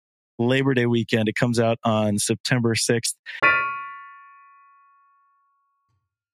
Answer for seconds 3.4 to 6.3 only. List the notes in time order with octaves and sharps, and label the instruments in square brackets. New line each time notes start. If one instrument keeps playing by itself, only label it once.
[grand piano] C#6 F6 A6 B6 D7 D#7